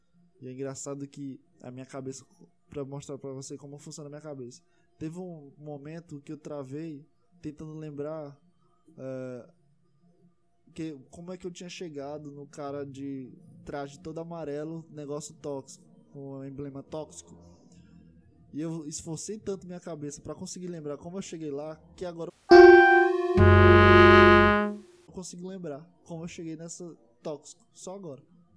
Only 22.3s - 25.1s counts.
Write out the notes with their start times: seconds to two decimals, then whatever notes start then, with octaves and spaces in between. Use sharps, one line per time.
22.51 F4 F#4 G5
23.37 F#1 G#3